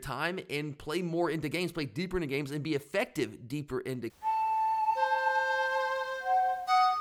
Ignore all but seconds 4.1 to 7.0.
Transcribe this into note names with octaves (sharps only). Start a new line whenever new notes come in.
A5
C5
F#5
F#5 D#6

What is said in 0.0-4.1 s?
time and play more into games, play deeper into games, and be effective deeper into